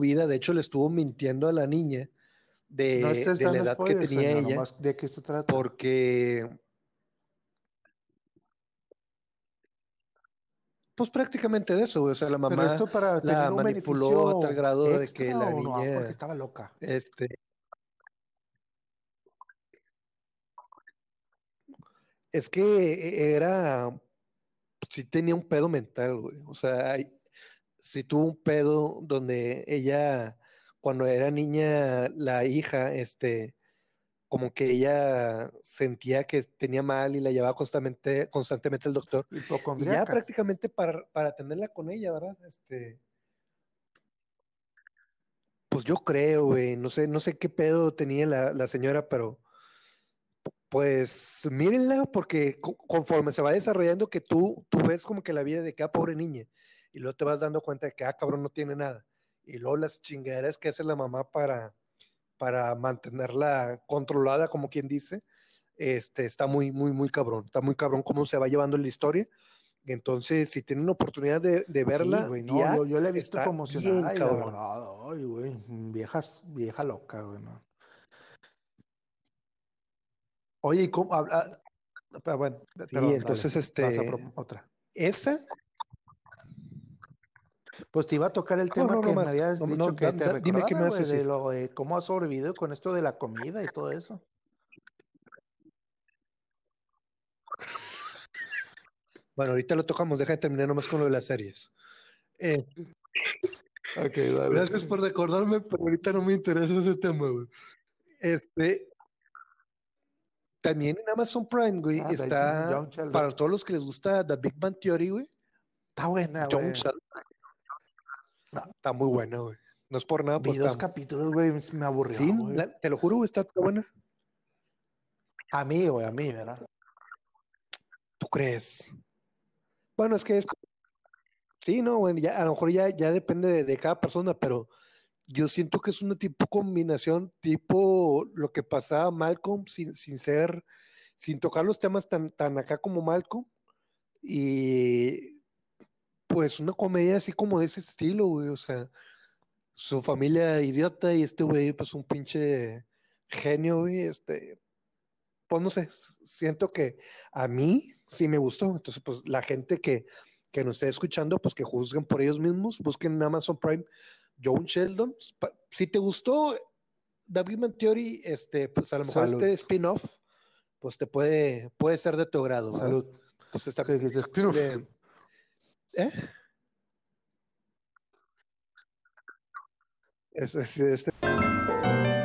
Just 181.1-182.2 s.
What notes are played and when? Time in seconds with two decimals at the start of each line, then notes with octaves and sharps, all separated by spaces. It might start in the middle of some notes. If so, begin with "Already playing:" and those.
181.23 F#1 F4 E5 G6
181.38 G#1 E6 C7
181.68 A#4 B4 A5
181.83 B2 G3 A#3 C5 F#5
182.05 D5